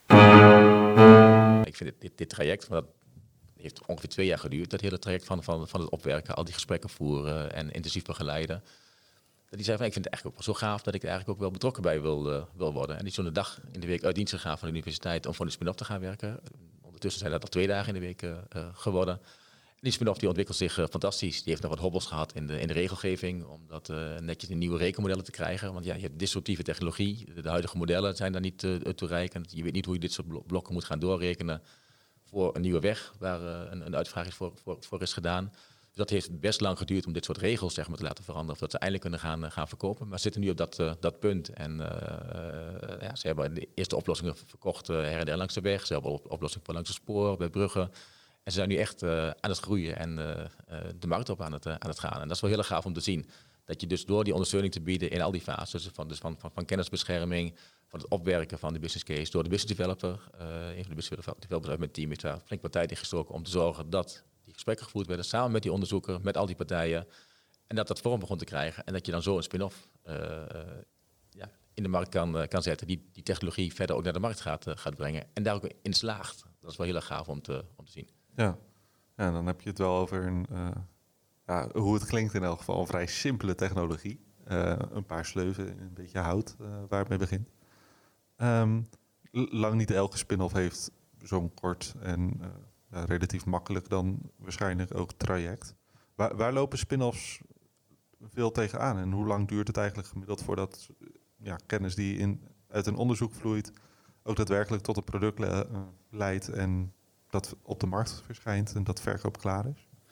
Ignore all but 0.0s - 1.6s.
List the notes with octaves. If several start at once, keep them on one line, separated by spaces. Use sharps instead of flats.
G#2
A2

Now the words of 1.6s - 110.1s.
ik vind dit, dit, traject, dat heeft ongeveer twee jaar geduurd... dat hele traject van, van, van het opwerken, al die gesprekken voeren en intensief begeleiden... Dat hij zei van ik vind het eigenlijk ook zo gaaf dat ik er eigenlijk ook wel betrokken bij wil, uh, wil worden. En die is zo'n dag in de week uit dienst gegaan van de universiteit om voor de spin-off te gaan werken. Ondertussen zijn dat al twee dagen in de week geworden. Die spin-off die ontwikkelt zich uh, fantastisch. Die heeft nog wat hobbels gehad in de, in de regelgeving om dat uh, netjes in nieuwe rekenmodellen te krijgen. Want ja, je hebt disruptieve technologie. De, huidige modellen zijn daar niet uh, toereikend. Je weet niet hoe je dit soort blokken moet gaan doorrekenen voor een nieuwe weg waar een, een uitvraag is voor, voor, is gedaan. Dus dat heeft best lang geduurd om dit soort regels zeg maar, te laten veranderen. Of dat ze eindelijk kunnen gaan, gaan verkopen. Maar ze zitten nu op dat, dat punt. En ja, ze hebben de eerste oplossingen verkocht her en der langs de weg. Ze hebben op, oplossingen voor langs het spoor, bij bruggen. En ze zijn nu echt uh, aan het groeien en uh, de markt op aan het, aan het gaan. En dat is wel heel gaaf om te zien. Dat je dus door die ondersteuning te bieden in al die fases, van, dus van, van, kennisbescherming, van het opwerken van de business case, door de business developer, een van de business developers uit mijn team heeft daar flink wat tijd in gestoken om te zorgen dat die gesprekken gevoerd werden samen met die onderzoeker, met al die partijen. En dat dat vorm begon te krijgen en dat je dan zo een spin-off ja, in de markt kan, kan zetten, die die technologie verder ook naar de markt gaat, gaat brengen en daar ook in slaagt. Dat is wel heel erg gaaf om te, om te zien. Ja. ja, dan heb je het wel over een, uh, ja, hoe het klinkt in elk geval, een vrij simpele technologie. Uh, een paar sleuven, een beetje hout uh, waar het mee begint. Um, lang niet elke spin-off heeft zo'n kort en relatief makkelijk dan waarschijnlijk ook traject. Waar, waar lopen spin-offs veel tegenaan en hoe lang duurt het eigenlijk gemiddeld voordat ja, kennis die in, uit een onderzoek vloeit ook daadwerkelijk tot een product le leidt en dat op de markt verschijnt en dat verkoop klaar is?